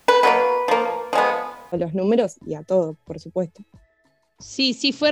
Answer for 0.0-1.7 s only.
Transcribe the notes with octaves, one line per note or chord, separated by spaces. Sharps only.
B4
B2 F#3 A#3 B4
F3 A#3
F3 G#3 B3